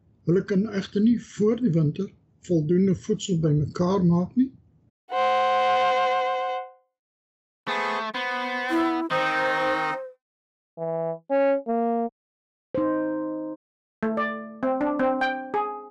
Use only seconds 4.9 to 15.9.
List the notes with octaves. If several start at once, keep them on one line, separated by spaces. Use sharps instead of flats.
C5 F#5
A3 B3 G#4 C5
B3 C5
E4
D#3 C4 D#4 C5 D#5
E3
C#4
A#3
D#4 C5
A3
D5
C4
D4
C4
G5
G#4